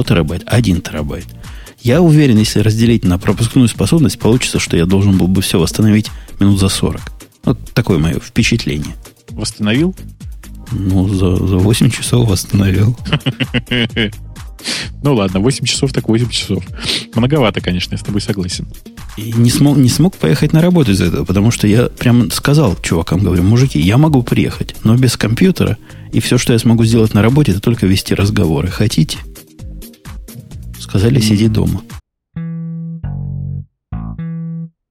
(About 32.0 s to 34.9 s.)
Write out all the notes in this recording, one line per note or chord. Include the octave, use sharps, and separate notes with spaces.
E3
F#1
A1
E3